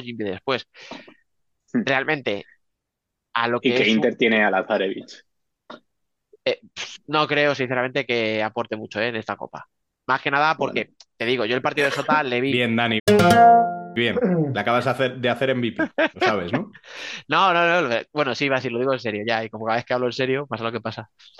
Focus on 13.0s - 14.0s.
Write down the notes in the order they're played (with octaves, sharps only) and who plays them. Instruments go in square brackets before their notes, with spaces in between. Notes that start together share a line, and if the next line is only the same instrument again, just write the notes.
[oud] G#3
F3
A#3